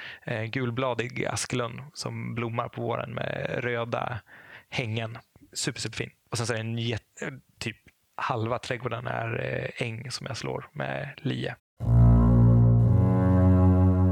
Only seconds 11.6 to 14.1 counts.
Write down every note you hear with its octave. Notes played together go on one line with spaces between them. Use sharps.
A#1
F#2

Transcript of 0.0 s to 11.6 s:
eh, gulbladig asklunn som blommar på våren med röda hängen. Super, superfin. Och sen så är det en jätte, eh, typ halva trädgården är eh, äng som jag slår med lie.